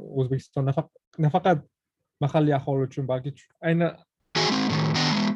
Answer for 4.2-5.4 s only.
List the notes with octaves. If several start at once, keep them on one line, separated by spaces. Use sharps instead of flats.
D#3 F#4 G#4 D#5 E5 G#5
G#3 C4
A2 D#3
D#3 B3 D4 D#5 G5
G#3 B3